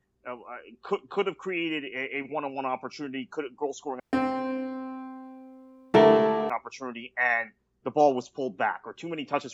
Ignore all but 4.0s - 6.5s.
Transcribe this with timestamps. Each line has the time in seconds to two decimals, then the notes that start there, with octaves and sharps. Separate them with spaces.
4.13 C4
5.94 D3 G3 A3 E4 A4 A#4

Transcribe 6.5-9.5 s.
opportunity, and the ball was pulled back, or too many touches